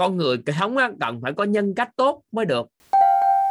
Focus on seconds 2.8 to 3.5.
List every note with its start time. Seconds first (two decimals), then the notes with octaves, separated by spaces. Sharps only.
2.93 G5
3.01 F5
3.22 G5